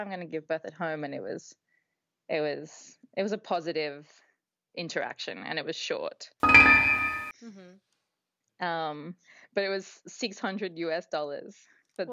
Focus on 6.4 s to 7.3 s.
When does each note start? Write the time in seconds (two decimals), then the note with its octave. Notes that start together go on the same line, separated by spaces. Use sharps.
6.43 D#6
6.49 D#7
6.54 D7
6.60 D#7
6.66 A6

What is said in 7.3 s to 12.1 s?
Mm-hmm. Um, but it was 600 US dollars for Whoa.